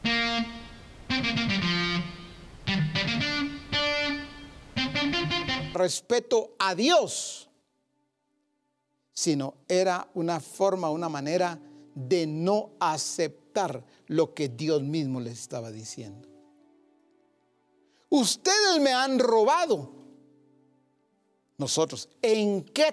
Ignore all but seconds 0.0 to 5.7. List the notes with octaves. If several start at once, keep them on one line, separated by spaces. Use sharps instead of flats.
A#3
C4
A#3
A#3
G3
F3
G3
G3
A#3
D4
D4
C4
D4
F4
F4
C4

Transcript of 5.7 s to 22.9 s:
respeto a Dios, sino era una forma, una manera de no aceptar lo que Dios mismo les estaba diciendo. Ustedes me han robado. Nosotros, ¿en qué